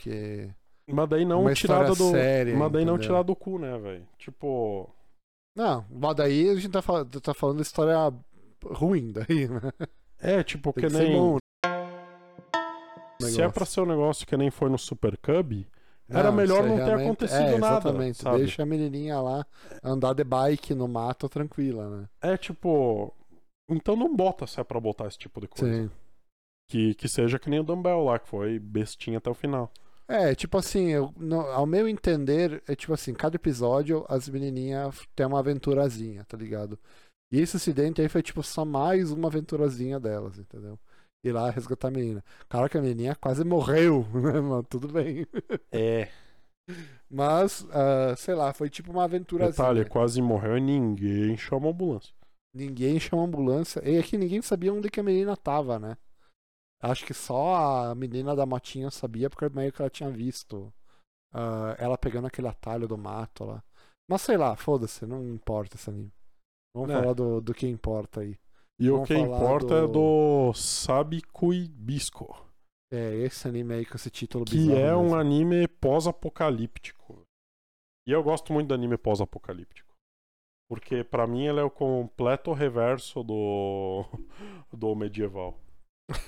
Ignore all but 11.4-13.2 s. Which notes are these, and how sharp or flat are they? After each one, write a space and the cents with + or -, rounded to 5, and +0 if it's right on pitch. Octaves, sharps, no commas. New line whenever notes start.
F3 +20 C5 +40 F5 +0
E4 +0 A#5 -45